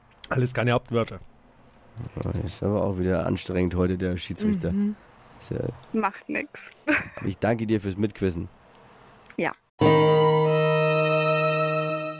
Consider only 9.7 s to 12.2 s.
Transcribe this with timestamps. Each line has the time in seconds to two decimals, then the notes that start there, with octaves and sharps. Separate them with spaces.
9.81 D#3 D#4 B5
10.47 D#5 E6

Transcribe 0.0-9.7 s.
Alles keine. Oh, das ist aber auch wieder anstrengend heute, der Schiedsrichter. Ist ja- Macht nix. Ich danke dir fürs Mitquissen. Ja.